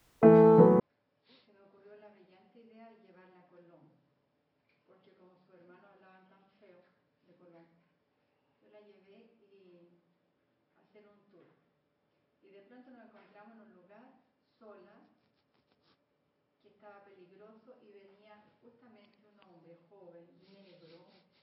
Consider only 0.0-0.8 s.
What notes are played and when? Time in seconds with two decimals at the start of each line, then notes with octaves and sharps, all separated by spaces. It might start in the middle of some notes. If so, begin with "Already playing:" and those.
0.23 E3 A3 A4
0.58 F#3 B3